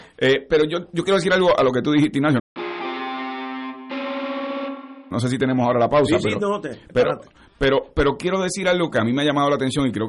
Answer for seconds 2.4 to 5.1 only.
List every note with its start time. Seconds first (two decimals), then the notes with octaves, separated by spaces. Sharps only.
2.57 F3 G#4
2.81 C4 G4
3.91 C4 C#4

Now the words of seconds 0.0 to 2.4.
Eh, pero yo, yo quiero decir algo a lo que tú dijiste, Ignacio.